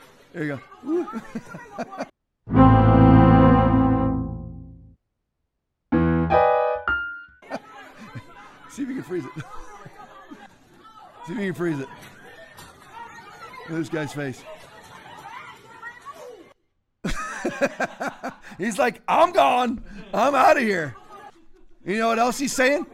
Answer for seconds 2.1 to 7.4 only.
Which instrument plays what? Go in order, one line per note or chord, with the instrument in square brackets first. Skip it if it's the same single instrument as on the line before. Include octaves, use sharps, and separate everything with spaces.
[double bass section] A1 E2 A#2 E3 B3 C4
[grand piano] E2 E3
B4 D5 D#5 G5 G#5
F6